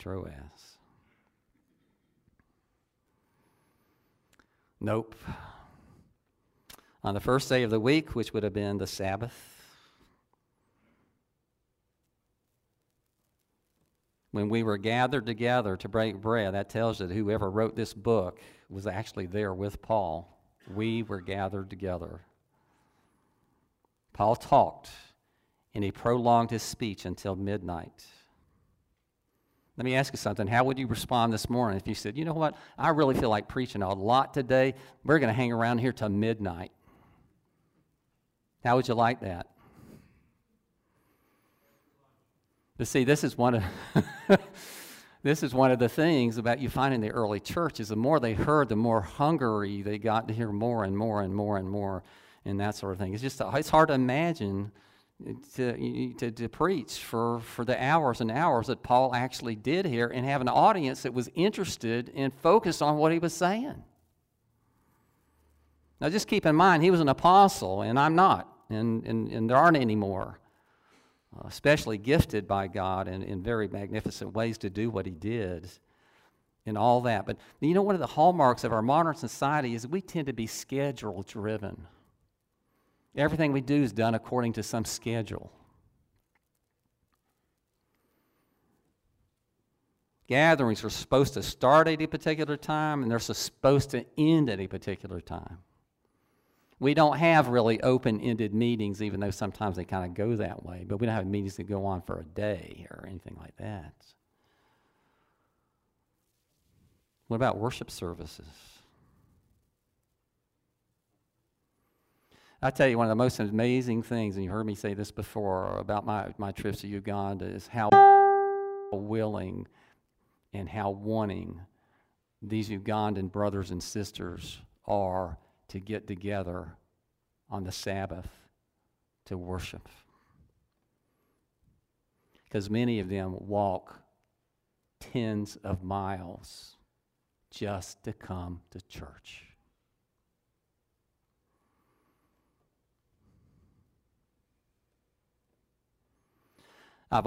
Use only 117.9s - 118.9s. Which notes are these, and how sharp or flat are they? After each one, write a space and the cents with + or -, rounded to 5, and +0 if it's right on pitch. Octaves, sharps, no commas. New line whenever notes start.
G4 +20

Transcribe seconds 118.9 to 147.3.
willing and how wanting these Ugandan brothers and sisters are to get together on the Sabbath to worship. Because many of them walk tens of miles just to come to church. I've